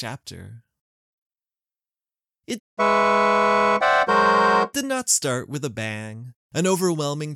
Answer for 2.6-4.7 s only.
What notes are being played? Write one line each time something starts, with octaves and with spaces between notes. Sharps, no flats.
G#3 B4 E5 C#6
C5 D5 E5 F#5 G5
F#3 G#3 F#4 A#4 C5 G6